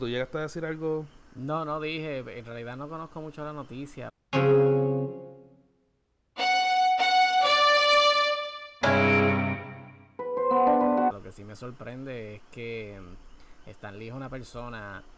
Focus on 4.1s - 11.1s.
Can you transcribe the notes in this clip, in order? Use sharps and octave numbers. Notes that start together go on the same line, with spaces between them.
C#3 F3 F#3 C4 C#4
F#5
F#5
D5
G2 C3 G#3 C#4 E4
B4
C5
B3
D4
B4
F#4